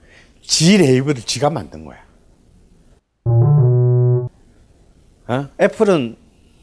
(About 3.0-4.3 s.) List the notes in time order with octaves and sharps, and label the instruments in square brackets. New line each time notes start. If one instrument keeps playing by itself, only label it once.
[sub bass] A#2
D3
B2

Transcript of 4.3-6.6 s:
어? 애플은